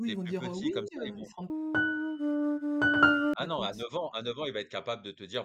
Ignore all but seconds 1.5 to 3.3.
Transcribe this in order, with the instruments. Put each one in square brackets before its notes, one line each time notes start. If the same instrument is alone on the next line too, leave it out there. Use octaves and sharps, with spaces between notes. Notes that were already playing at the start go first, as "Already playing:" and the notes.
Already playing: [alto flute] D#4
[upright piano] F#6
[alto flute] D4
D4
[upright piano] F#6
F#6
F6